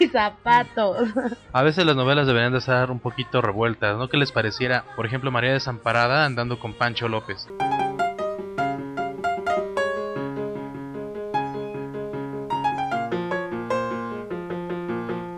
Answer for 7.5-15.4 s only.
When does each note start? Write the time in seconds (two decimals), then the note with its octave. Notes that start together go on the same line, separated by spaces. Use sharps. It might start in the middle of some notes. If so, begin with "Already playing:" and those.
Already playing: G3
7.60 C#3 G5
7.71 G#5
7.79 G3 G5
7.99 G3 F5
8.19 G3 D#5
8.38 G3
8.58 C#3 F5
8.78 C#3
8.97 G3 F5
9.18 G3
9.24 F5
9.37 G3
9.46 F5
9.50 D#5
9.57 G3
9.76 G#3 C#5
9.96 G#3
10.16 C#3
10.36 G#3
10.55 C#3
10.74 C#3
10.94 G#3
11.15 G#3
11.34 C#3 G#5
11.54 G#3
11.74 C#3
11.94 G#3
12.13 C#3
12.32 G#3
12.50 C#3 A#5
12.64 G#5
12.72 C#3
12.78 G5
12.91 A#2 F5
13.12 F3
13.31 F3 C#5
13.52 A#2
13.70 A#2 C5
13.91 A#2
14.11 G#3
14.30 F3
14.50 F3
14.70 F3
14.89 A#2
15.09 F3